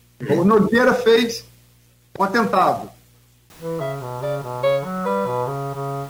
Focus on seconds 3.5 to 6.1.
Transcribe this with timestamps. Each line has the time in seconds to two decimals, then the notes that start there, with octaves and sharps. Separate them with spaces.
3.60 E3
3.80 C#3 E5
4.02 B2
4.22 C#3 D5
4.43 B2
4.63 C#3 C#5
4.85 F#3
5.05 G3 B4
5.26 B2
5.47 C#3
5.74 C#3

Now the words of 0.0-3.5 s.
O Nogueira fez um atentado.